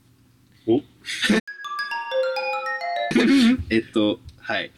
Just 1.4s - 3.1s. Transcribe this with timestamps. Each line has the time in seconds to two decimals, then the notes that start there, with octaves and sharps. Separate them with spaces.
1.48 G#6
1.64 D6
1.79 G#6
1.91 A#5
2.11 C5
2.23 F6
2.36 G#5
2.53 E6
2.66 A#6
2.81 F5
2.96 D5